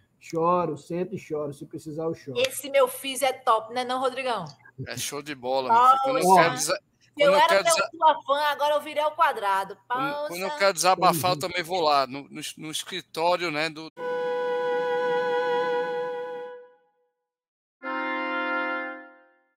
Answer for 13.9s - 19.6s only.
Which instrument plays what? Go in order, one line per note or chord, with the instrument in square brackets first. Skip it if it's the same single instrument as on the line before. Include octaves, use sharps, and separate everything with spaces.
[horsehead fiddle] B4 G#5
[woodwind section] C4 D#4 F4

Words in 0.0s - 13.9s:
Choro, sento e choro. Se precisar, eu choro. Esse meu físico é top, né, não, Rodrigão? É show de bola, oh, quando eu, quero desa... eu, eu era desa... tua fã, agora eu virei ao quadrado. Quando, quando, eu quero desabafar, eu também vou lá, no, no, no escritório né, do,